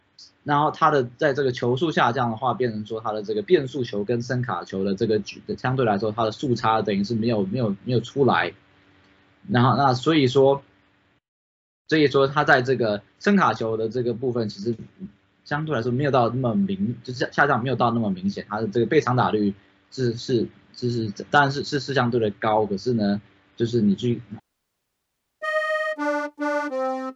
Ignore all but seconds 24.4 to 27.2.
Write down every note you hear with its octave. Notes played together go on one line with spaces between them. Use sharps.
D#5
D4
D4
C4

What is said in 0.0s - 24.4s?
然后他的在这个球速下降的话，变成说他的这个变速球跟声卡球的这个举相对来说，它的速差等于是没有没有没有出来，然后那所以说，所以说他在这个声卡球的这个部分，其实相对来说没有到那么明，就是下降没有到那么明显，他的这个被长打率是是是是，当然是是是相对的高，可是呢，就是你去